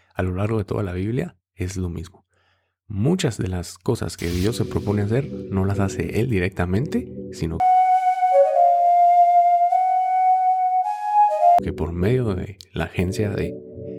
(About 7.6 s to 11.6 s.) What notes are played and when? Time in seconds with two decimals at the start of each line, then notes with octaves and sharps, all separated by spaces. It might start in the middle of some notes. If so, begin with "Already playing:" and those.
Already playing: F#5
8.33 C#5
8.45 D#5
8.54 F5
9.70 F#5
10.84 G#5
11.30 D#5
11.40 F5